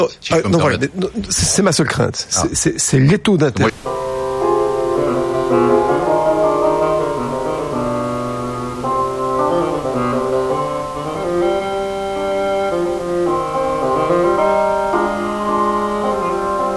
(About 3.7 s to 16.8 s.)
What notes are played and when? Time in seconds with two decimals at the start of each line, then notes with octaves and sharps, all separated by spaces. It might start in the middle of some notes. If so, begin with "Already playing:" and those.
3.85 C3 G4 B4
4.41 F4 G#4
4.96 D3
5.08 B2
5.15 C3
5.33 C3
5.51 B2 F4 G#4
5.70 C3 F4 G#4
5.89 D3 D4 F4
6.00 F3
6.07 D#3 D#4
6.25 D#4
6.43 D4
6.62 D#3 D#4
6.81 D#3
7.00 D3
7.17 B2
7.28 D3
7.32 C3
7.46 D#3
7.59 D3
7.73 B2 D4
8.75 B2
8.83 C3 C4
9.39 D4
9.51 F3
9.61 D#3
9.72 D3
9.83 C3
9.94 B2
10.13 C3
10.31 C3
10.50 D3 C4
10.95 D3
11.05 D#3
11.16 G3
11.24 F3
11.42 G3
11.61 G3
12.16 D4
12.71 F3
12.86 G3
12.99 F3
13.26 D#3 C4
13.54 C4
13.82 C3 C4
13.96 D#3
14.10 F3
14.24 G3
14.37 G3 D#4
14.93 G#3 D4 F4
15.48 D4
16.03 G#3 C4
16.12 G3
16.22 F3
16.30 G3
16.59 G3 C4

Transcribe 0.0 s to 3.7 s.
Non, si ah, me non, voilà, non, c'est ma seule crainte. Ah. C'est- c'est les taux d'intérêt.